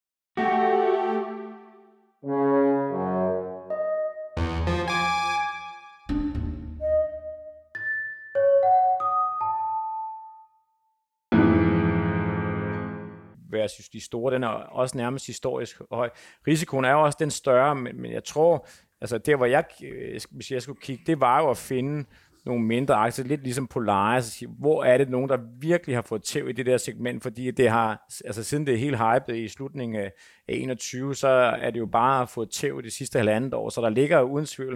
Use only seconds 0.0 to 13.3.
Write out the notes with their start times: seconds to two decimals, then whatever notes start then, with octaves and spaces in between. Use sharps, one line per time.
0.37 A3 F#4 G4
2.25 C#3
2.91 F#2
3.70 D#5
4.37 E2
4.67 F3
4.88 G#5 D6
6.09 D4
6.35 D#2
6.81 D#5
7.75 A6
8.35 C#5
8.63 F#5
9.00 D#6
9.41 A5
11.32 F2 G#2 E3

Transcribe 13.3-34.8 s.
versus de store, den er også nærmest historisk høj. Risikoen er jo også den større, men, men jeg tror, altså der hvor jeg, øh, hvis jeg skulle kigge, det var jo at finde nogle mindre aktier, lidt ligesom Polaris, hvor er det nogen, der virkelig har fået tæv i det der segment, fordi det har, altså siden det er helt hypet i slutningen af 21, så er det jo bare fået tæv det sidste halvandet år, så der ligger uden tvivl